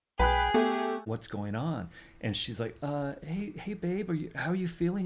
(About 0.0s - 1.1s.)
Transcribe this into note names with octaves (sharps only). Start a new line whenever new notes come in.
B1 G#4 B4 G5 B5 F#6
A3 B3 G4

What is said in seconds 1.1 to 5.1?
What's going on?" And she's like, uh, "Hey, hey, babe, are you? How are you feeling?